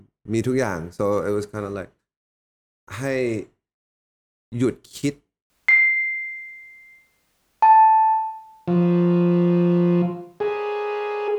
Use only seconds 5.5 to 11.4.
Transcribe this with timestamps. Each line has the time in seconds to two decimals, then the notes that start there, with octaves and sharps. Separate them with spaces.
5.68 C7
7.62 A5
8.68 F3
10.40 G#4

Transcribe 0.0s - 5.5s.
มีทุกอย่าง so it was kind of like ให้หยุดคิด